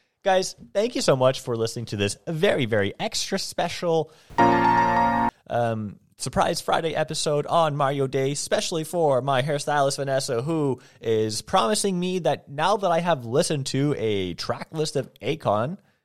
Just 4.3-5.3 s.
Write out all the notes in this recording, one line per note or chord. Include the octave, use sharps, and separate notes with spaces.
A#2 F3 A#3 C#4 F4 A#5
A5
A5
A#5
A#5